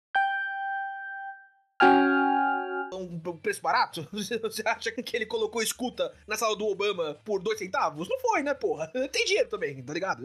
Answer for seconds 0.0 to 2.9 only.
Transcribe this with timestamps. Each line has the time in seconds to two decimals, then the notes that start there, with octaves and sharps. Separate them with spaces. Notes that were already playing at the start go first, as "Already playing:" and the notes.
0.15 G5 G6
1.80 C#4 F#4 G5 G#5 F6